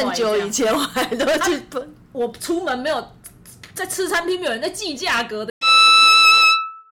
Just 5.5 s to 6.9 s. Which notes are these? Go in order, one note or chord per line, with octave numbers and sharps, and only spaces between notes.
E6